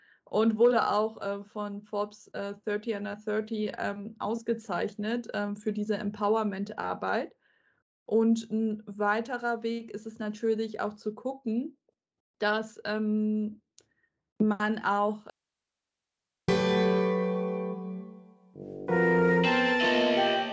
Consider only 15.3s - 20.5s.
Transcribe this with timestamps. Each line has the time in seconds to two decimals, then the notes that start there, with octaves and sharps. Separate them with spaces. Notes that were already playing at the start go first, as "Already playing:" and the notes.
16.48 F#3 A3 G4 B4
18.54 G1
18.88 F2 F3 F#4 A#4 B4
19.45 B3 C4 A5
19.81 A#3 F4 C#5 D#5 E5
20.16 G4